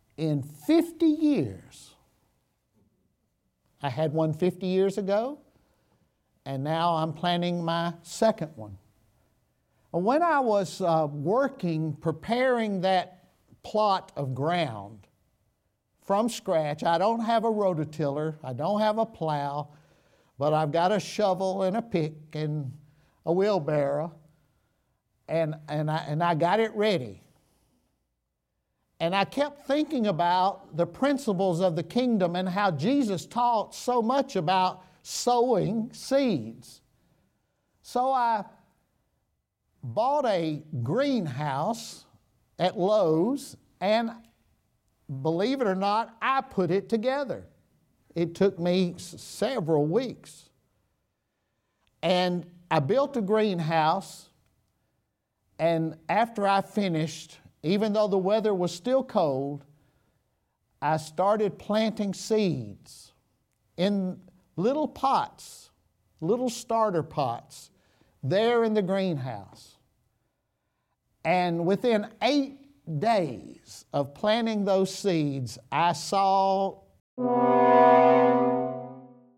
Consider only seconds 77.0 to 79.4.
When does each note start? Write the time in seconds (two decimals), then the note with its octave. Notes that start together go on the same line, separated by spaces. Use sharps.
77.19 C3 B3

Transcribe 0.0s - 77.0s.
in 50 years. I had one 50 years ago, and now I'm planting my second one. When I was uh, working, preparing that plot of ground from scratch, I don't have a rototiller, I don't have a plow, but I've got a shovel and a pick and a wheelbarrow and, and, I, and I got it ready. And I kept thinking about the principles of the kingdom and how Jesus taught so much about sowing seeds. So I bought a greenhouse at Lowe's, and believe it or not, I put it together. It took me several weeks. And I built a greenhouse and after I finished, even though the weather was still cold, I started planting seeds in little pots, little starter pots, there in the greenhouse. And within eight days of planting those seeds, I saw